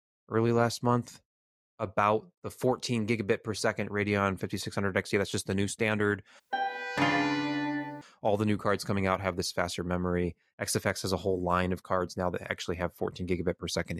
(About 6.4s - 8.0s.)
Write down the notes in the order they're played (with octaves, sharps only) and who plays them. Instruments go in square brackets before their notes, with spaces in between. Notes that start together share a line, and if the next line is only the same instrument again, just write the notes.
[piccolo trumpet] B4 [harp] G5
[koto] C#3 F4 [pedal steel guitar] D4